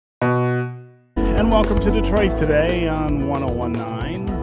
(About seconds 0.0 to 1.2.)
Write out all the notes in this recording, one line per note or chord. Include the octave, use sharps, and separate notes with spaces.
B2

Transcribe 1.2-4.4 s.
and welcome to Detroit today on 1019